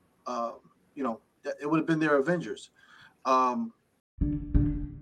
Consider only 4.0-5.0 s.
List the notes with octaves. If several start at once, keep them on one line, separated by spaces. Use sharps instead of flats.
D3
D3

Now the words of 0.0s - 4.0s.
Uh, you know, it would have been their Avengers. Um,